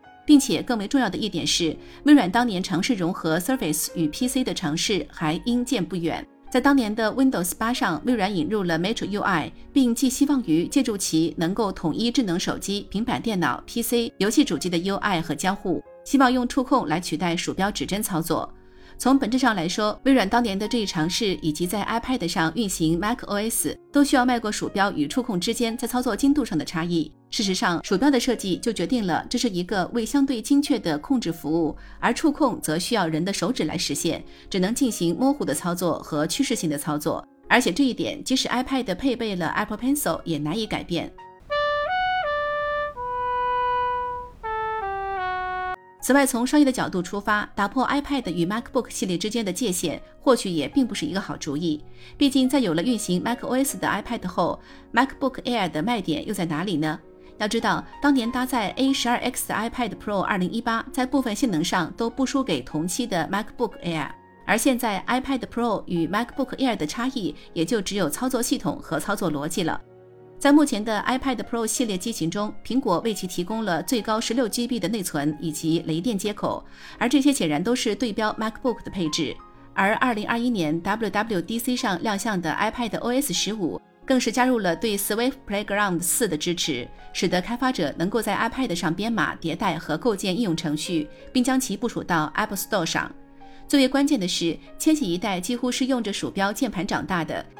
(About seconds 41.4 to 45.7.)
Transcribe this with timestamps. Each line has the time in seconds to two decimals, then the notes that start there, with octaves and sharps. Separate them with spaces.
41.51 D5
41.87 F#5
42.23 D5
42.97 B4
44.44 A4
44.82 G4
45.18 F#4